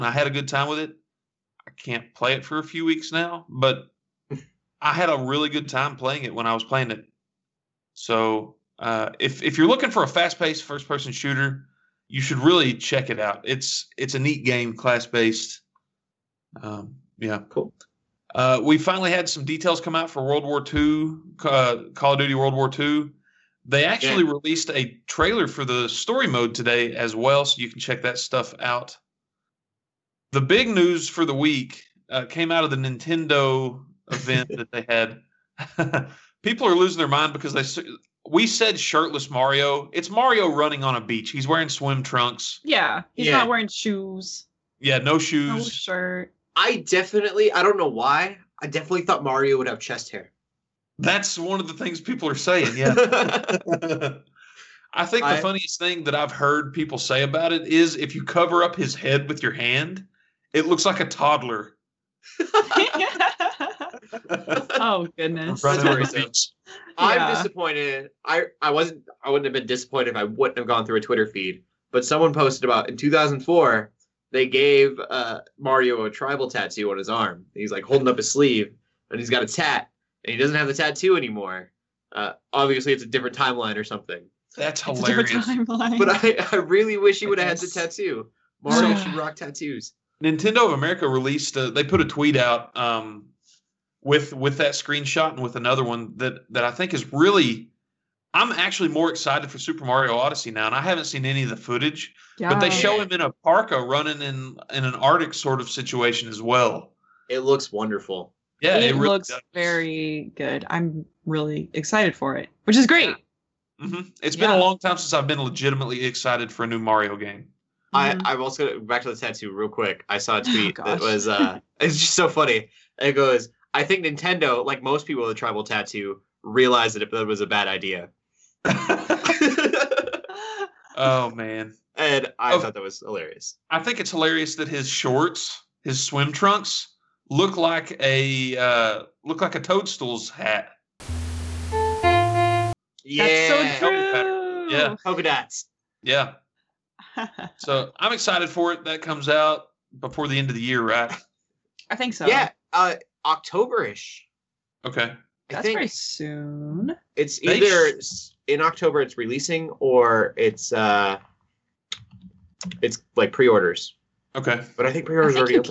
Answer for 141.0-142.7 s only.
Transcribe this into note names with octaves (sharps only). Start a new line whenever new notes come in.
E2
A4
F2 F4
G#2
A2
F4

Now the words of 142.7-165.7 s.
Yeah. That's so true. Yeah. Polka dots. Yeah, so I'm excited for it. That comes out before the end of the year, right? I think so. Yeah. Uh October-ish. Okay. I That's think very soon. it's They either s- in October it's releasing or it's uh it's like pre-orders. Okay. But I think pre-orders think already you open.